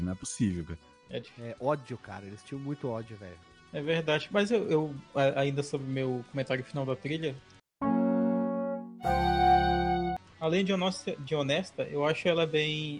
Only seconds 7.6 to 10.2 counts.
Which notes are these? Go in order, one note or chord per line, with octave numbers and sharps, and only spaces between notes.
F#3 A#3 C#4
C#2 F3 F#5 G5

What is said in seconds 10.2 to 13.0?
além de honesta, de honesta, eu acho ela bem.